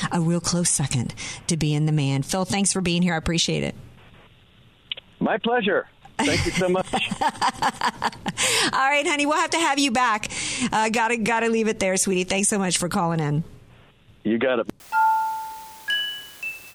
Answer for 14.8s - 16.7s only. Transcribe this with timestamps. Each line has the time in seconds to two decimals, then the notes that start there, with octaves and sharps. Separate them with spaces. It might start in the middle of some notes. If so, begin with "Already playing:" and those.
14.92 A5 F6
15.88 G#6 F#7
16.43 E7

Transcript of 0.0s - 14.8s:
a real close second to being the man. Phil, thanks for being here. I appreciate it. My pleasure. Thank you so much. All right, honey, we'll have to have you back. Uh, gotta gotta leave it there, sweetie. Thanks so much for calling in. you got it.